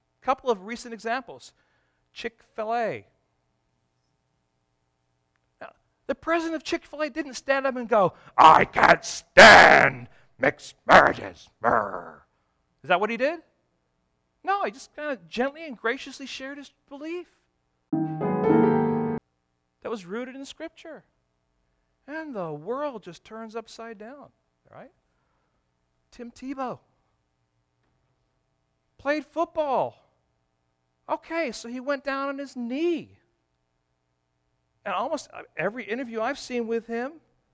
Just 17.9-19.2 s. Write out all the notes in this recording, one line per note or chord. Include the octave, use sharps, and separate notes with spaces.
D#3
F#3 G#3 B3 G#4
A4
D#3 A#3 A#4
G4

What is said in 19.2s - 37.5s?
that was rooted in Scripture. And the world just turns upside down, right? Tim Tebow played football. Okay, so he went down on his knee and almost uh, every interview I've seen with him,